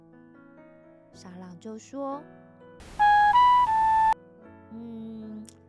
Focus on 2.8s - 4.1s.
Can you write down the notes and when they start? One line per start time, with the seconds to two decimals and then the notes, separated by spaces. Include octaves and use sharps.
3.00 G#5
3.34 B5
3.67 A5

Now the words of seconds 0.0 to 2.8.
沙朗就说